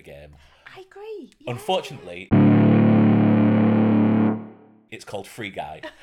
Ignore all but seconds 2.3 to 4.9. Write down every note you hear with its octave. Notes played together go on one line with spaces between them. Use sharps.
A2 D3 F#3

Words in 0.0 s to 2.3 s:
game. I agree. Yeah. Unfortunately,